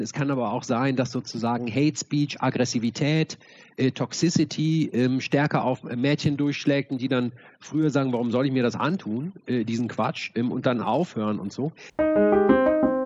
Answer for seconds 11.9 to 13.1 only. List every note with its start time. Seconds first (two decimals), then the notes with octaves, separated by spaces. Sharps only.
11.99 D#4
12.16 G#3
12.32 G4
12.49 C4
12.66 D#4
12.83 C4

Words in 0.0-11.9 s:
Es kann aber auch sein, dass sozusagen Hate Speech, Aggressivität, äh, Toxicity ähm, stärker auf Mädchen durchschlägt und die dann früher sagen, warum soll ich mir das antun, äh, diesen Quatsch, ähm, und dann aufhören und so.